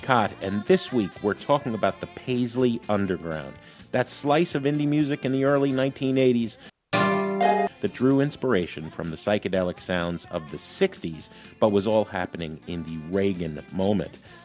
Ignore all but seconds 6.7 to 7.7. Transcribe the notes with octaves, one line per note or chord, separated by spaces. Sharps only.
G3 F4
G#4 D#5 F5